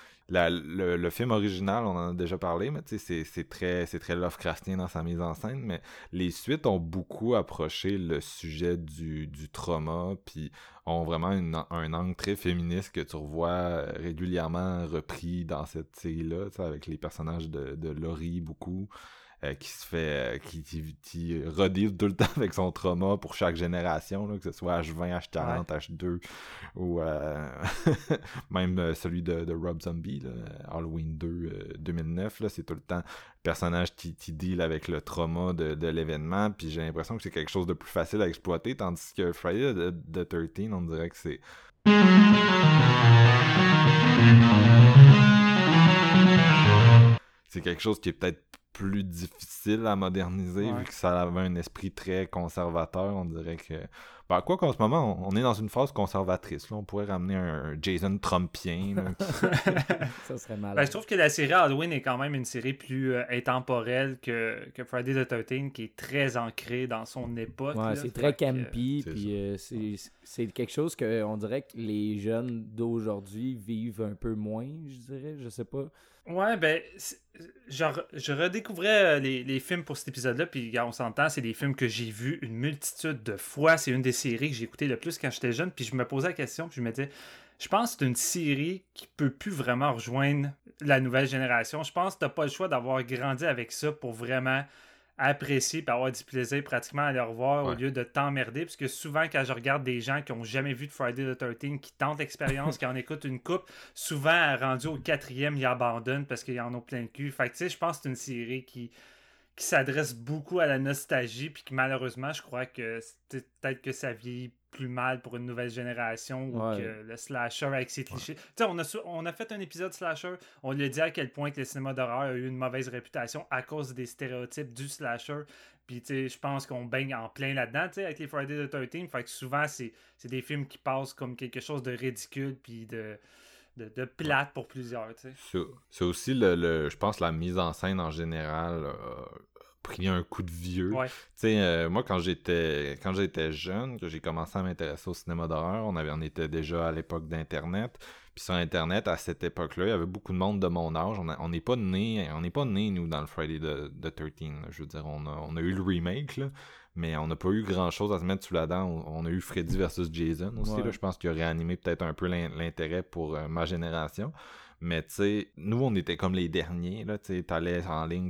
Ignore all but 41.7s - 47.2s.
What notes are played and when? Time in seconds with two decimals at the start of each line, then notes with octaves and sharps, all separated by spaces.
41.86 G#3
42.02 F#3
42.17 G#3
42.33 G#3
42.48 F#3
42.63 D#3
42.79 B2
43.02 A#2
43.25 B2
43.41 D#3
43.56 F#3
43.72 D#3
43.86 D#3
44.03 B2
44.18 A#2
44.41 A#2
44.52 G#2
44.64 A#2
44.79 B2
44.94 C#3
45.10 G#3
45.56 F#3
45.67 D#3
45.72 E3
45.87 F#3
46.03 E3
46.15 F#3
46.26 F#3
46.37 E3
46.49 D#3
46.65 G#2
46.80 A#2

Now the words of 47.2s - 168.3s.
c'est quelque chose qui est peut-être plus difficile à moderniser vu que ça avait un esprit très conservateur on dirait que bah quoi qu'en ce moment on, est dans une phase conservatrice là. On pourrait ramener un, Jason Trumpien ça serait mal ben, je trouve que la série Halloween est quand même une série plus euh, intemporelle que, que Friday the 13 qui est très ancrée dans son époque ouais, c'est très campy puis euh, c'est quelque chose que on dirait que les jeunes d'aujourd'hui vivent un peu moins je dirais je sais pas. Ouais, ben, genre, je redécouvrais euh, les, les films pour cet épisode-là, puis on s'entend, c'est des films que j'ai vus une multitude de fois. C'est une des séries que j'ai écoutées le plus quand j'étais jeune, puis je me posais la question, puis je me disais, je pense que c'est une série qui peut plus vraiment rejoindre la nouvelle génération. Je pense que t'as pas le choix d'avoir grandi avec ça pour vraiment apprécier et avoir du plaisir pratiquement à les revoir au lieu de t'emmerder. Parce que souvent, quand je regarde des gens qui ont jamais vu de Friday the 13, qui tentent l'expérience, qui en écoutent une coupe, souvent, rendu au quatrième, ils abandonnent parce qu'ils en ont plein le cul. Fait que, tu sais, je pense que c'est une série qui qui s'adresse beaucoup à la nostalgie, puis que malheureusement, je crois que peut-être que ça vieillit plus mal pour une nouvelle génération ou que le slasher avec ses clichés. Tu sais, on a, on a fait un épisode slasher, on lui a dit à quel point que le cinéma d'horreur a eu une mauvaise réputation à cause des stéréotypes du slasher. Puis, tu sais, je pense qu'on baigne en plein là-dedans, tu sais, avec les Friday the 13. Fait que souvent, c'est des films qui passent comme quelque chose de ridicule, puis de de, plate pour plusieurs. Tu sais. C'est aussi, le, le, je pense, la mise en scène en général euh, pris un coup de vieux. Ouais. Tu sais, euh, moi quand j'étais quand j'étais jeune, que j'ai commencé à m'intéresser au cinéma d'horreur, on avait on était déjà à l'époque d'internet. Puis sur internet à cette époque-là, il y avait beaucoup de monde de mon âge. On n'est pas né, on n'est pas né nous dans le Friday the, the 13. Je veux dire, on a on a eu le remake là, mais on n'a pas eu grand-chose à se mettre sous la dent. On, a eu Freddy versus Jason aussi là. Je pense qu'il a réanimé peut-être un peu l'intérêt pour euh, ma génération. Mais tu sais, nous on était comme les derniers là, tu sais, t'allais en ligne